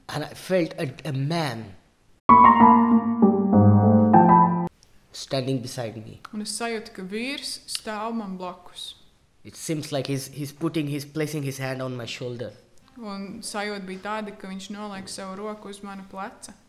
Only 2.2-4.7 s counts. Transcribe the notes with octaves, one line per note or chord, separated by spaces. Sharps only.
A#3 B5 C#6
A#5 C6
A#3 A5 B5
A#3
G3
G#2
A3
F3 G5 A5
A5 B5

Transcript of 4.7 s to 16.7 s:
standing beside me. Un es sajūtu, ka vīrs stāv man blakus. It seems like he's, he's putting, he's placing his hand on my shoulder Un sajūta bija tāda, ka viņš noliek savu roku uz mana pleca